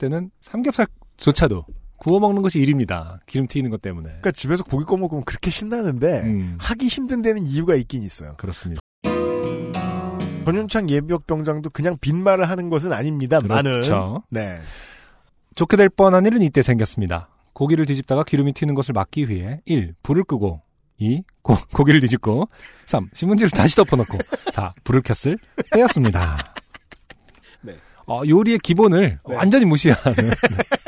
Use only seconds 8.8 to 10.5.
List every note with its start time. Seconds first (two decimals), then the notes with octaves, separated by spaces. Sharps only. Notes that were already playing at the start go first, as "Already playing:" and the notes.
9.04 E2 G#3 A3 B3 D#4 F4
9.26 G#2
9.43 A#1 E3
9.74 F2 F#3
10.20 F#2 D#3 G#3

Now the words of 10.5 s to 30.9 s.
전윤창 예비역 병장도 그냥 빈말을 하는 것은 아닙니다. 그렇죠. 네. 좋게 될 뻔한 일은 이때 생겼습니다. 고기를 뒤집다가 기름이 튀는 것을 막기 위해 1. 불을 끄고 2. 고, 고기를 뒤집고 3. 신문지를 다시 덮어놓고 4. 불을 켰을 때였습니다. 네. 어, 요리의 기본을 네. 완전히 무시하는 네.